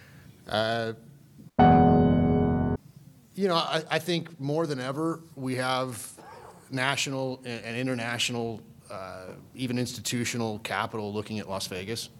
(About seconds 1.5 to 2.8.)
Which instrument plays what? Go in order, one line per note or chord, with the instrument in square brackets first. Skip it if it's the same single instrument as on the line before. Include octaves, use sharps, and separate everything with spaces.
[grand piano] F#1 E2 B2 G#3 F#5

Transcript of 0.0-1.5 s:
uh,